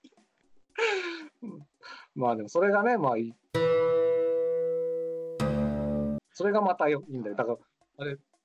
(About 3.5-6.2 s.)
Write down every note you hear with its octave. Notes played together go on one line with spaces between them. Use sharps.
E3
D2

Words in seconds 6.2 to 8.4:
それがまたいいんだよ。だから、あれ、